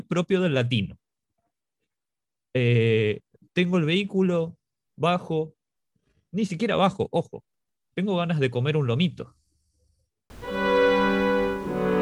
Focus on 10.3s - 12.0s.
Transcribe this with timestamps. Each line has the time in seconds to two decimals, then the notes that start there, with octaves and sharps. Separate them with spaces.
10.44 G3 C#4 G4 B4
11.66 D3 F#3 B3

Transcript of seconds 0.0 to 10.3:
propio del latino. Eh, tengo el vehículo bajo, ni siquiera bajo, ojo, tengo ganas de comer un lomito.